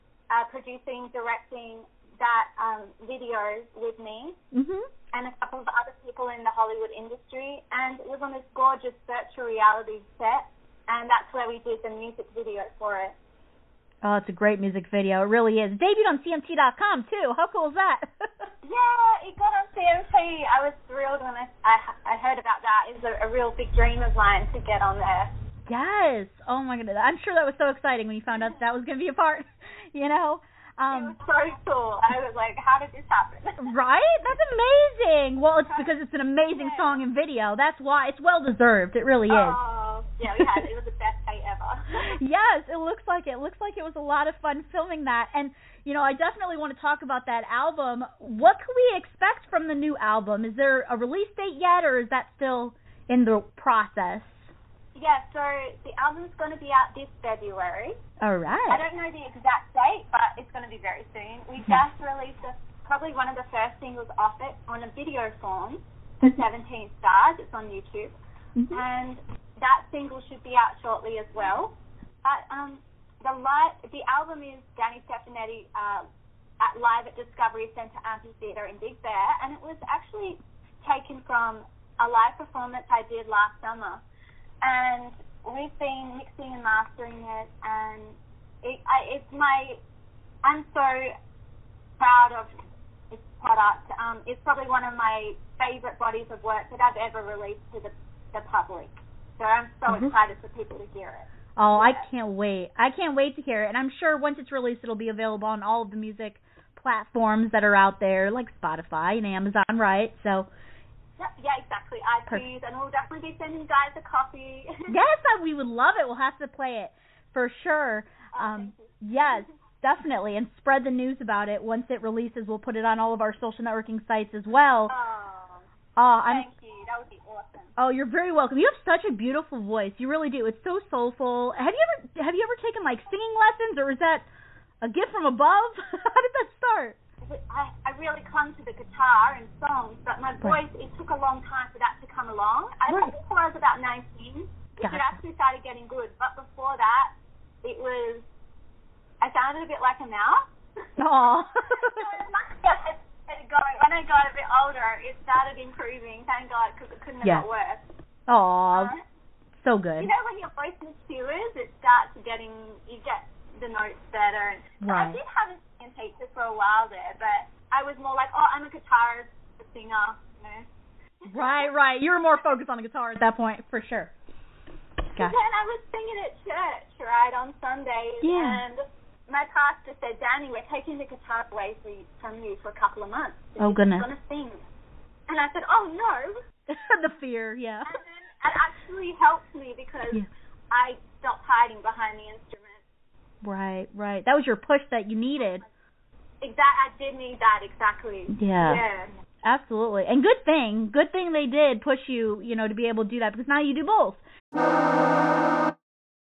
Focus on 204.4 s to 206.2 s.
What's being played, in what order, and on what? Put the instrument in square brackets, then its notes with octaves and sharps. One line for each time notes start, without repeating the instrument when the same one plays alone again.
[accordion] E3 B3 C4 D4 D#4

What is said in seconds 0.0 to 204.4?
uh, producing, directing that um, video with me Mhm. and a couple of other people in the Hollywood industry, and it was on this gorgeous virtual reality set, and that's where we did the music video for it. Oh, it's a great music video. It really is. Debuted on CMT.com too. How cool is that? Yeah, it got on CMT. I was thrilled when I I, I heard about that. It was a, a real big dream of mine to get on there. Yes. Oh my goodness. I'm sure that was so exciting when you found out that was going to be a part. You know. it Um, was so cool. I was like, how did this happen? right? That's amazing. Well, it's because it's an amazing song and video. That's why it's well deserved. It really is. Oh, yeah, we had it was the best day ever. yes, it looks like it. It looks like it was a lot of fun filming that. And you know, I definitely want to talk about that album. What can we expect from the new album? Is there a release date yet, or is that still in the process? Yeah, so the album's going to be out this February. All I don't know the exact date, but it's going to be very soon. We just released a, probably one of the first singles off it on a video form for 17 Stars. It's on YouTube. Mhm. and that single should be out shortly as well. But um, the live, the album is Danni Stefanetti uh, at live at Discovery Centre Amphitheatre in Big Bear, and it was actually taken from a live performance I did last summer. And we've been mixing and mastering it, and it, I, it's my, I'm so proud of this product. Um, it's probably one of my favourite bodies of work that I've ever released to the the public. So I'm so Mhm. excited for people to hear it. Oh, I can't wait. I can't wait to hear it. And I'm sure once it's released it'll be available on all of the music platforms that are out there like Spotify and Amazon, right? So Yeah, yeah exactly. iTunes, and we'll definitely be sending you guys a copy. yes, I, we would love it. We'll have to play it for sure. Oh, Um, yes, definitely, and spread the news about it once it releases. We'll put it on all of our social networking sites as well. Oh, Oh, I'm thank you. That would be awesome. oh, you're very welcome. You have such a beautiful voice. You really do. It's so soulful. Have you ever have you ever taken like singing lessons, or is that a gift from above? How did that start? I, I really clung to the guitar and songs, but my Right. voice, it took a long time for that to come along. I Right. think before I was about 19, it actually started getting good. But before that, it was, I sounded a bit like a mouse. Aw. it going. When I got a bit older, it started improving. Thank God, because it couldn't have Yeah. got worse. Aw, Uh, so good. you know, when your voice matures, it starts getting. You get the notes better. And so I did have a singing teacher for a while there, but I was more like, oh, I'm a guitarist, a singer. You know. Right, right. You were more focused on the guitar at that point, for sure. And Gotcha. then I was singing at church, right, on Sundays, Yeah. and my pastor said, Danni, we're taking the guitar away from you for a couple of months. Oh, goodness. You're going to sing. And I said, oh, no. the fear, yeah. And then it actually helped me because Yeah. I stopped hiding behind the instrument. Right, right. That was your push that you needed. Exact, I did need that exactly. Yeah. Yeah. Absolutely. And good thing, good thing they did push you, you know, to be able to do that because now you do both.